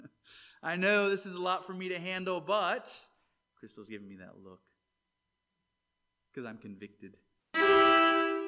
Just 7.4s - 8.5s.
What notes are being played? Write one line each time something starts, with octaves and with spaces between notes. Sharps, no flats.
E4 G4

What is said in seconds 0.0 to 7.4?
I know this is a lot for me to handle, but Crystal's giving me that look because I'm convicted.